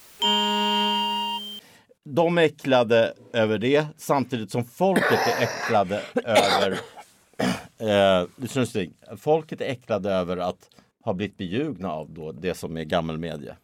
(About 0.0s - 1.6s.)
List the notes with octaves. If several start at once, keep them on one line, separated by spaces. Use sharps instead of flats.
G#3 A#5 G7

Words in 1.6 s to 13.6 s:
de är äcklade över det samtidigt som folket är äcklade över eh, Folket är äcklade över att ha blivit beljugna av då det som är gammelmedia.